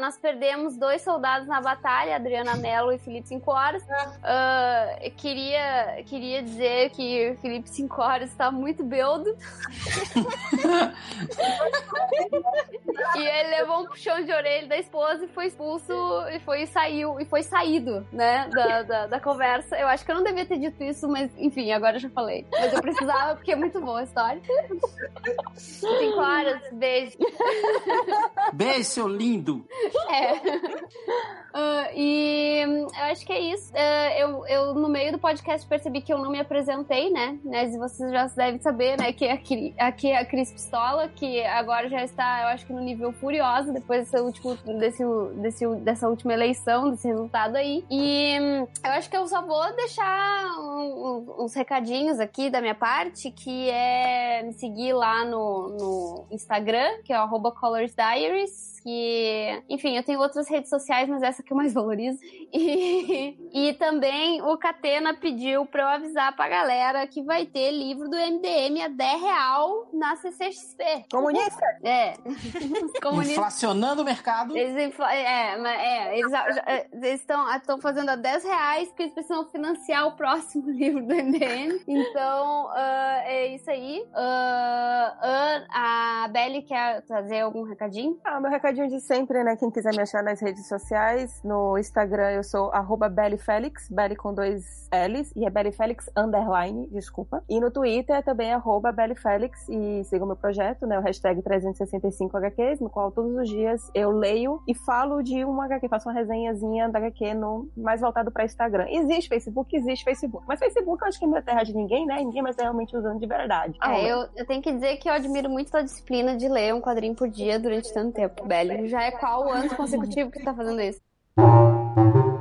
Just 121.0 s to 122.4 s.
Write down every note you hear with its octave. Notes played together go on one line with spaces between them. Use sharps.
A2
A#2
A2
C3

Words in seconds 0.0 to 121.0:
Nós perdemos dois soldados na batalha, Adriana Mello e Felipe 5 horas. Ah, queria, queria dizer que o Felipe 5 horas está muito beldo. e ele levou um puxão de orelha da esposa e foi expulso e foi saiu e foi saído, né, da, da, da conversa. Eu acho que eu não devia ter dito isso, mas enfim, agora eu já falei. Mas eu precisava porque é muito boa a história. Cinco horas, beijo. Beijo, seu lindo. É. Ah, e eu acho que é isso. Ah, eu, eu, no meio do podcast, percebi que eu não me apresentei, né? Mas vocês já devem saber, né? Que aqui, aqui é a Cris Pistola, que agora já está, eu acho que no nível furiosa, depois desse último, desse, desse, dessa última última eleição, desse resultado aí. E hum, eu acho que eu só vou deixar um- uns recadinhos aqui da minha parte, que é me seguir lá no, no Instagram, que é o Colors Diaries, que, enfim, eu tenho outras redes sociais, mas essa que eu mais valorizo. E, e também o Catena pediu pra eu avisar pra galera que vai ter livro do MDM a 10 real na CCXP. Comunista! É. Comunista. Inflacionando o mercado. Eles, infla- é, mas é, eles já- já- eles estão fazendo a 10 reais porque eles precisam financiar o próximo livro do MDM. Então, ah, é isso aí. Ah, ah, a Belly quer trazer algum recadinho? Ah, meu recadinho de sempre, né? Quem quiser me achar nas redes sociais, no Instagram eu sou arroba BellyFelix, Belly com dois L's, e é BellyFelix underline, desculpa. E no Twitter também é arroba BellyFelix, e siga o meu projeto, né? O hashtag 365HQs, no qual todos os dias eu leio e falo de uma HQ, faço uma resenhazinha da HQ no, mais voltado pra Instagram. Existe Facebook? Existe Facebook. Mas Facebook eu acho que não é terra de ninguém, né? Ninguém mais tá realmente usando de verdade. Ah, É, eu, eu tenho que dizer que eu admiro muito tua disciplina de ler um quadrinho por dia durante tanto tempo, Belly. Já é qual o ano consecutivo que tu tá fazendo isso?